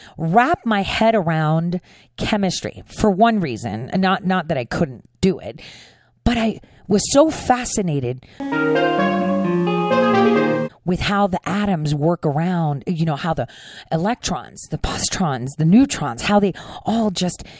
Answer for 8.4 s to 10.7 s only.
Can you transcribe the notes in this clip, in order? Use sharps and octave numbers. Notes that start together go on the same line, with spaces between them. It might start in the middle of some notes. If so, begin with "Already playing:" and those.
Already playing: C#4
D#3 A#4
F4 C5
G2 C#5
G2
F3
G#4
A#2 C5
G#4
A#2 G4
G#4
D#3 C5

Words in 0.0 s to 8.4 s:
wrap my head around chemistry for one reason, not not that I couldn't do it, but I was so fascinated